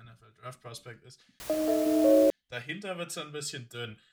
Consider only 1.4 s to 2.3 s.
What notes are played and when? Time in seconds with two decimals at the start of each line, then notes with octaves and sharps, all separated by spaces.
1.50 D#4 D#5
1.68 A4 E5
1.86 D#4
2.04 F#4 A4 C#5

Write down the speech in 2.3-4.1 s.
Dahinter wird es ein bisschen dünn.